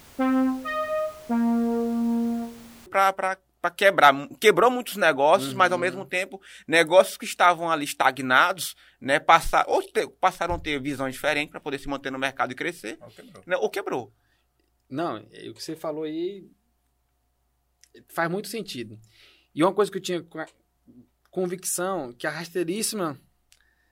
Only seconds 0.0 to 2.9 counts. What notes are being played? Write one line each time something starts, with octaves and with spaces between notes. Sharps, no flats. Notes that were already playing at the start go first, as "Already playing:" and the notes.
C4
D#5
A#3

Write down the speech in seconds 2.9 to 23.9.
pra quebrar. Quebrou muitos negócios, Uhum. mas ao mesmo tempo, negócios que estavam ali estagnados, né, passar, ou te- passaram a ter visões diferentes para poder se manter no mercado e crescer, Ó, quebrou. né, ou quebrou. Não, é, o que você falou aí faz muito sentido. E uma coisa que eu tinha convicção que a rasteiríssima